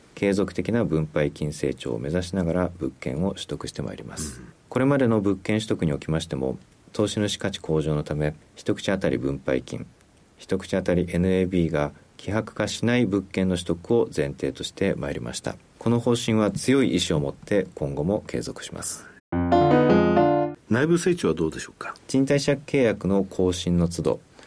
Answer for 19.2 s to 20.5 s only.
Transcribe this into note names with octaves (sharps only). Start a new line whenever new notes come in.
F2
D4 F4
D3
B3 D#4
F2 F3 G#3
D3 D4 F4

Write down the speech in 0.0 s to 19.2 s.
継続的な分配金成長を目指しながら物件を取得してまいります。うん、これまでの物件取得におきましても、投資主価値向上のため、一口当たり分配金、一口当たり NAB が希薄化しない物件の取得を前提としてまいりました。この方針は強い意志を持って今後も継続します。